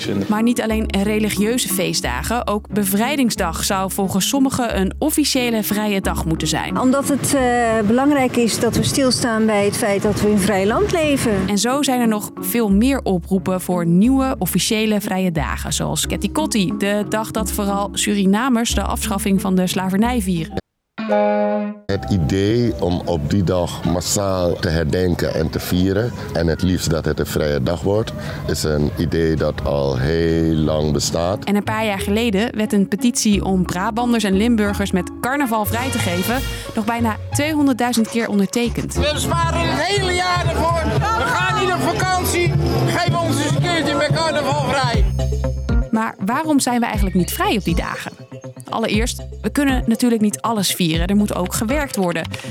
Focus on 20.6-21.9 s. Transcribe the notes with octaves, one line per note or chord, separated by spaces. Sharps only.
A3
G#3 G#4 C5 D#5 G#5